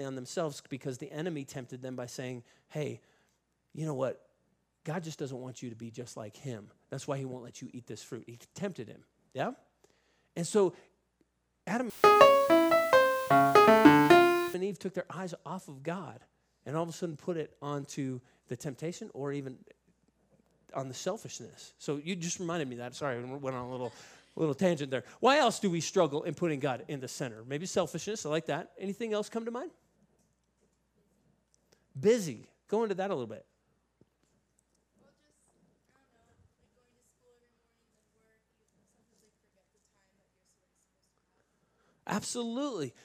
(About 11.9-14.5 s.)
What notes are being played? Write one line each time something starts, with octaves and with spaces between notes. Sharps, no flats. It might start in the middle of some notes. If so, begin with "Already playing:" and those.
G#4
C#5
E4
E5
C5
C#3
G#4
A3
D3
F4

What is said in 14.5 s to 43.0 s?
and Eve took their eyes off of God and all of a sudden put it onto the temptation or even on the selfishness. So you just reminded me that. Sorry, I went on a little, little tangent there. Why else do we struggle in putting God in the center? Maybe selfishness. I like that. Anything else come to mind? Busy. Go into that a little bit. Absolutely.